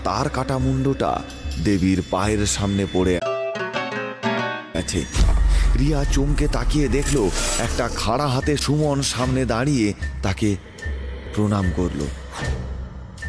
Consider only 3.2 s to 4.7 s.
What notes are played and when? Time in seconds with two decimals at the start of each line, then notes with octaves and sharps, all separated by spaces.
3.22 G4 E5
3.55 F#3 G#3
3.74 C4 D4 F#4 C#5
3.92 G#3 C4
4.23 G3 A3 A#3 C#4
4.39 D#4 F#4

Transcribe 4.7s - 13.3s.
আছে। রিয়া চমকে তাকিয়ে দেখল, একটা খাড়া হাতে সুমন সামনে দাঁড়িয়ে তাকে প্রণাম করল।